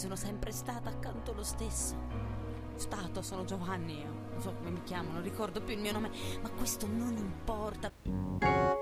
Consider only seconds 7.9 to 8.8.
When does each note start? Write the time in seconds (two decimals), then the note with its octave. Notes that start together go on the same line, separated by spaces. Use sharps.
8.05 G1 F#2
8.42 G1 C2 F2 C#4 F#4 G#4 C#5